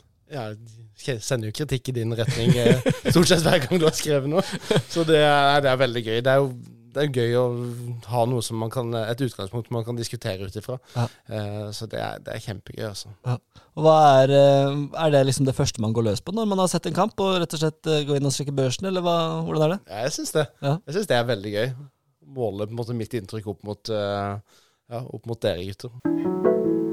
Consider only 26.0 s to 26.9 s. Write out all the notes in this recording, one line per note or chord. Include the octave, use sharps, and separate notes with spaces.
E3 D4
F#3
A3 F#4 B4 E5
E3